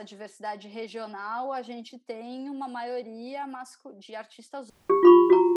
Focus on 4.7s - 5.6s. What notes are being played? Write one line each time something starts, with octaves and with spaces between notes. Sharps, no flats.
G4
F4 B5 C#6
F#4 A#5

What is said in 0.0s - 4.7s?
diversidade regional, a gente tem uma maioria de artistas